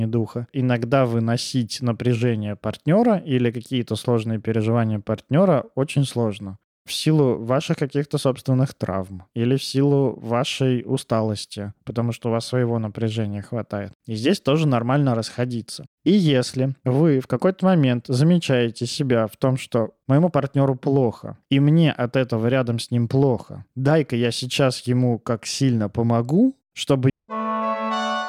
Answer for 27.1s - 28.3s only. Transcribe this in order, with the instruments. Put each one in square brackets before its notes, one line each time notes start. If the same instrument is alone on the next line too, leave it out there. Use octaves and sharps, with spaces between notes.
[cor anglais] A3 [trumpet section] B4 D5
[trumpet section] C#5 E5
[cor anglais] A3
[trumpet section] D5 F#5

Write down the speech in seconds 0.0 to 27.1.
духа. Иногда выносить напряжение партнера или какие-то сложные переживания партнера очень сложно в силу ваших каких-то собственных травм или в силу вашей усталости, потому что у вас своего напряжения хватает. И здесь тоже нормально расходиться. И если вы в какой-то момент замечаете себя в том, что моему партнеру плохо, и мне от этого рядом с ним плохо, дай-ка я сейчас ему как сильно помогу, чтобы